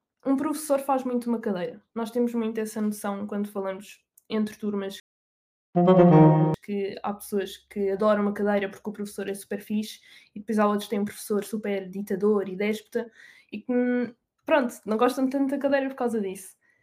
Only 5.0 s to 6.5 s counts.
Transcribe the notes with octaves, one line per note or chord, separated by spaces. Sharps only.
F3
F#3
F3
D#3